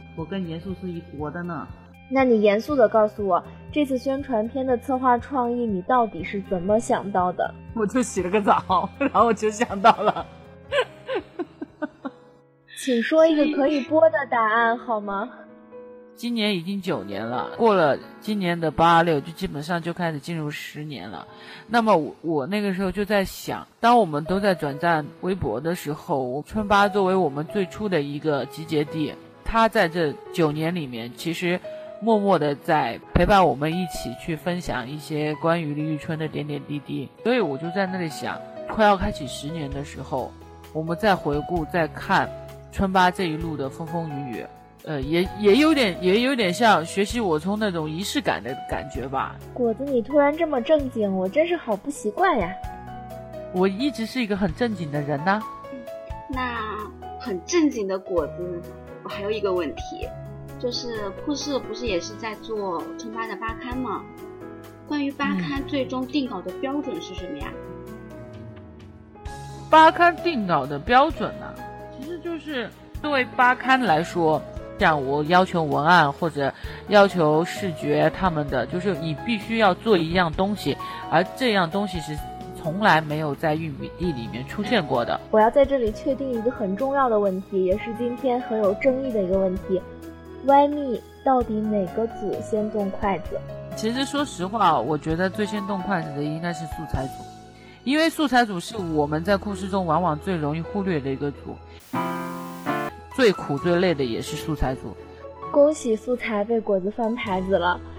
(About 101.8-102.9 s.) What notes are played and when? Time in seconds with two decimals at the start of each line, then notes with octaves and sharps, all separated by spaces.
101.93 C3 F3 C4 E4
102.66 D3 A3 D4 F4